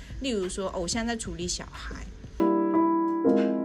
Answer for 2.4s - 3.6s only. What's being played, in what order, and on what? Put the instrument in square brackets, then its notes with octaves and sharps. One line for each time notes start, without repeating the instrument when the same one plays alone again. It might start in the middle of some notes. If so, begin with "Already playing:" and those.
Already playing: [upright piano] G3 A#3 D4 [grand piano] E4
[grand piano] E4
[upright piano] G#3 C4 F4 A#4